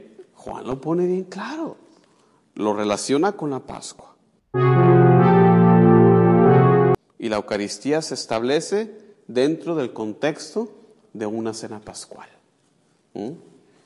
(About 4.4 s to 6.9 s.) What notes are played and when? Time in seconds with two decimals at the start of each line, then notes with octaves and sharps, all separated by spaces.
4.54 C3 F#4 G#4
4.75 F3
4.96 F3
5.17 A#2 G4 A4
5.38 F3
5.59 F3
5.81 A#2
6.02 F3
6.23 F3
6.43 C3 F#4 G#4
6.65 F3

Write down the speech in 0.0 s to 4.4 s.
Juan lo pone bien claro. Lo relaciona con la Pascua.